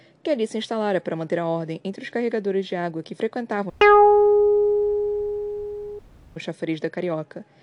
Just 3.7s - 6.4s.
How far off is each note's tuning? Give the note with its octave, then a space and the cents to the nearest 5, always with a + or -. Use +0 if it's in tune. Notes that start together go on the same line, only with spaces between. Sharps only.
G#4 -5